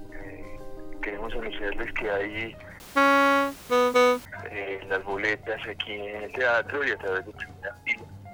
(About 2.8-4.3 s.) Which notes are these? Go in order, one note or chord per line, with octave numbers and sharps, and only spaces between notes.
C#4
B3
B3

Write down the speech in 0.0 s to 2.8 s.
eh, queremos anunciarles que hay